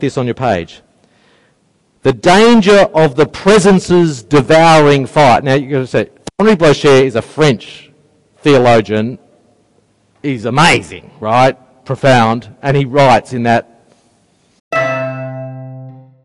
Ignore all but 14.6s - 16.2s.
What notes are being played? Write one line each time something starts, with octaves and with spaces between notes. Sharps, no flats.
C3 E5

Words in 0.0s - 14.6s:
this on your page. The danger of the presence's devouring fire. Now, you're going to say, Henri Blocher is a French theologian. He's amazing, right? Profound. And he writes in that